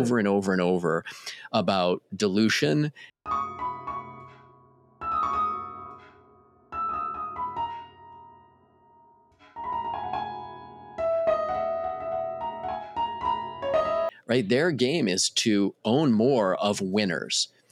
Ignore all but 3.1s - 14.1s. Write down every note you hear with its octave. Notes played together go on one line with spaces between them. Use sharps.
D#6
C#6
B5
C#6
E6
D#6
C#6
D#6
E6
D#6
E6
D#6
B5
A#5
A#5
B5
A#5
A#5
G#5
F#5
G#5
E5
D#5
F#5
E5
F#5
E5
F#5
A#5
F#5
G#5
A#5
B5
A#5
C#5
D#5
E5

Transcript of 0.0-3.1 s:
over and over and over about dilution,